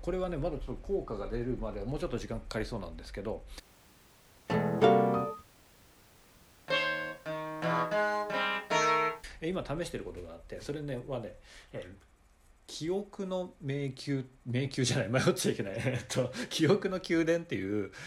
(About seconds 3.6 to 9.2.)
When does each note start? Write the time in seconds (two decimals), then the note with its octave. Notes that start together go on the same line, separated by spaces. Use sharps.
4.50 E2 B2 E3 G#3 A3 G#4
4.82 C3 G3 A#3 F#4 A4 D5 F5
5.14 D#6
6.68 D#2 C5 C#5
7.26 D#3
7.62 E2 B2
7.91 G#3
8.30 G3 G#3 C4
8.70 D#3 A3 A#4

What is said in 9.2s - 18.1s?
今試していることがあってそれねはね、え記憶の迷宮迷宮じゃない迷っちゃいけない。えっと記憶の宮殿っていう、